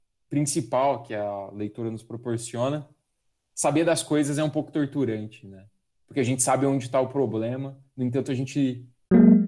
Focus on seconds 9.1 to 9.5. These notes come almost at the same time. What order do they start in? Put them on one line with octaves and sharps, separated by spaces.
F#3 A#3 G#3